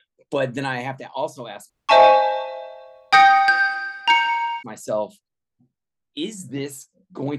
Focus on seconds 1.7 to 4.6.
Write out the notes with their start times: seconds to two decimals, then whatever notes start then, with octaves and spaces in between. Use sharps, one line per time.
1.89 C5 D#5 E5 G#5 A5 C#6
3.13 G5 D#6 G6 A#6 C#7
3.48 G6
4.08 A#5 G6 C#7